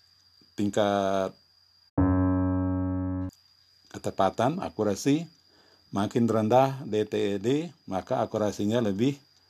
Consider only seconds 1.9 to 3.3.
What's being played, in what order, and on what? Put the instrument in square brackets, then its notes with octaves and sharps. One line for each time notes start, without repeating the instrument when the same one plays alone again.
[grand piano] F#2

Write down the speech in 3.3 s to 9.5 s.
ketepatan akurasi makin rendah DTED maka akurasinya lebih